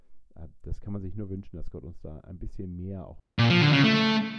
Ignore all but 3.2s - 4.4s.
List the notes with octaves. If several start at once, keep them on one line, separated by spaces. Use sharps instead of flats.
A#2
F3
D3
C#3
A3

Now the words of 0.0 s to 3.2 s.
Äh, das kann man sich nur wünschen, dass Gott uns da ein bisschen mehr auch